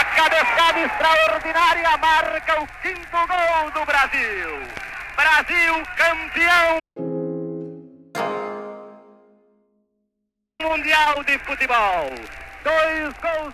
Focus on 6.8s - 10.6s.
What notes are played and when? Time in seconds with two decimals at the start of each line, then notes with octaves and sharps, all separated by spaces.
6.96 E3 C4 C#4 G#4 C5
8.15 G#3 A#3 C4 F4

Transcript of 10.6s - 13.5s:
mundial de futebol. Dois gols